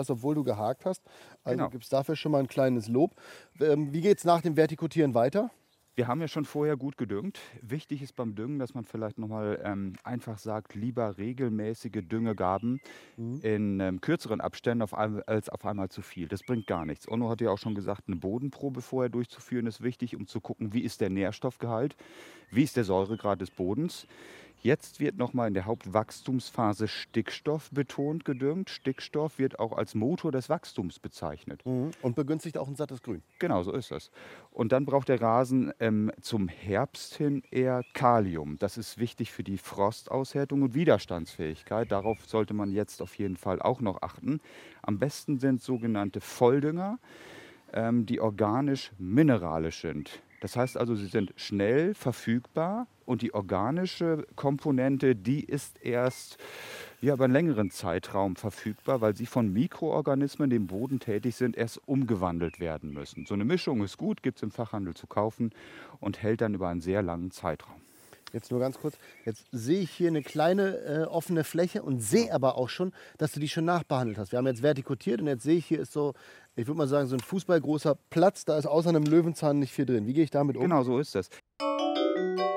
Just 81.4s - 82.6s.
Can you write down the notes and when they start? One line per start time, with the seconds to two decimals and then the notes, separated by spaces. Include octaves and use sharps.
81.60 D4 C#5 D#5 A5 C#6 E6
81.79 D4 E4 D5 E5 F#5
81.95 D#4 E4 F#4 G4 C5 D5
82.16 F#3 F#4
82.37 G4 B4 D5 F#5 C#6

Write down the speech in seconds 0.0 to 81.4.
das, obwohl du gehakt hast. Also Genau. gibt es dafür schon mal ein kleines Lob. Ähm, wie geht es nach dem Vertikutieren weiter? Wir haben ja schon vorher gut gedüngt. Wichtig ist beim Düngen, dass man vielleicht nochmal ähm, einfach sagt, lieber regelmäßige Düngegaben in ähm, kürzeren Abständen auf ein, als auf einmal zu viel. Das bringt gar nichts. Onno hat ja auch schon gesagt, eine Bodenprobe vorher durchzuführen ist wichtig, um zu gucken, wie ist der Nährstoffgehalt, wie ist der Säuregrad des Bodens. Jetzt wird nochmal in der Hauptwachstumsphase Stickstoff betont gedüngt. Stickstoff wird auch als Motor des Wachstums bezeichnet. Und begünstigt auch ein sattes Grün. Genau, so ist das. Und dann braucht der Rasen ähm, zum Herbst hin eher Kalium. Das ist wichtig für die Frostaushärtung und Widerstandsfähigkeit. Darauf sollte man jetzt auf jeden Fall auch noch achten. Am besten sind sogenannte Volldünger, ähm, die organisch-mineralisch sind. Das heißt also, sie sind schnell verfügbar und die organische Komponente, die ist erst ja, über einen längeren Zeitraum verfügbar, weil sie von Mikroorganismen, die im Boden tätig sind, erst umgewandelt werden müssen. So eine Mischung ist gut, gibt es im Fachhandel zu kaufen und hält dann über einen sehr langen Zeitraum. Jetzt nur ganz kurz. Jetzt sehe ich hier eine kleine äh, offene Fläche und sehe aber auch schon, dass du die schon nachbehandelt hast. Wir haben jetzt vertikutiert und jetzt sehe ich, hier ist so, ich würde mal sagen, so ein fußballgroßer Platz. Da ist außer einem Löwenzahn nicht viel drin. Wie gehe ich damit um? Genau, so ist das.